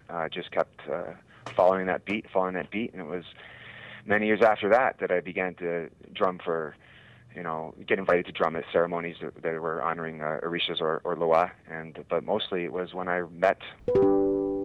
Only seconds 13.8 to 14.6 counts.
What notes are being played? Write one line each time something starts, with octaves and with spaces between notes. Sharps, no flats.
B4
G4
D4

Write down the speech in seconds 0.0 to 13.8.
I uh, just kept uh, following that beat, following that beat. And it was many years after that that I began to drum for, you know, get invited to drum at ceremonies that, were honoring uh, Orishas or, or Loa. And, but mostly it was when I met